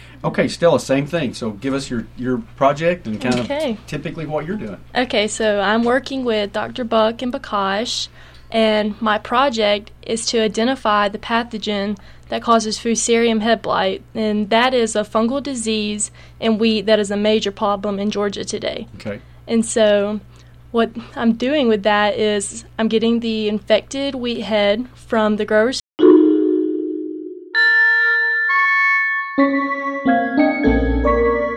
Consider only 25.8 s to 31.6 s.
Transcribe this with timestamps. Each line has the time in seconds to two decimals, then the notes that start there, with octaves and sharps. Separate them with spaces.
25.99 D#4 F4 F#4 G#4 A4
27.55 A#4 A6
28.49 C#6
29.38 C#4 C#5 C#6 B6
30.06 A#3 C4 F5 G#6
30.37 D4 D#5 G5 C#7
30.63 A#1 A#3 C4 C#4 A4 G#6
31.04 A#4 D5 C#6 B6